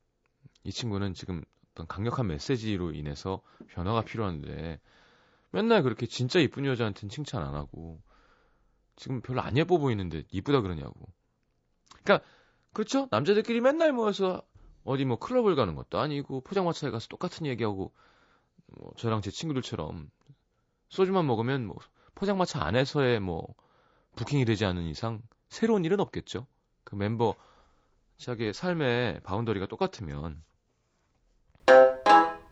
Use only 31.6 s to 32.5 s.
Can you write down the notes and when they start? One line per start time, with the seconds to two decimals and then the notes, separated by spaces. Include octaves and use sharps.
31.68 C3
32.06 E3 G#3